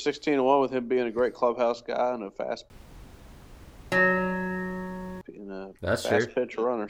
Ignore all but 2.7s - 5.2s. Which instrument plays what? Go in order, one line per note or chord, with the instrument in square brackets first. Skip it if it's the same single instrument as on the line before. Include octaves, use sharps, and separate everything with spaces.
[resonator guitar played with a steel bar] F#3